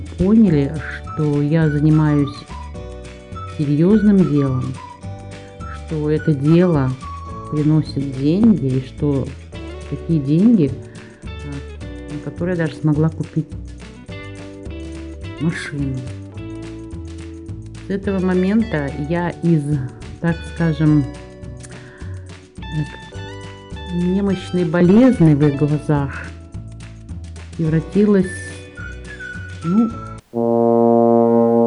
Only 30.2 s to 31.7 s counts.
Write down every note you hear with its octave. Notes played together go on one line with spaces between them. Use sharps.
A#2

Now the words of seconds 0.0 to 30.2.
поняли, что я занимаюсь серьезным делом, что это дело приносит деньги и что такие деньги, а, на которые я даже смогла купить машину. С этого момента я из, так скажем, немощной болезни в их глазах превратилась, ну,